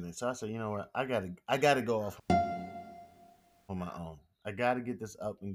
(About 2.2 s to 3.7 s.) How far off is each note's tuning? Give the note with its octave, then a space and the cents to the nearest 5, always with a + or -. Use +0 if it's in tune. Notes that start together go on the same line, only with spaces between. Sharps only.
F5 -15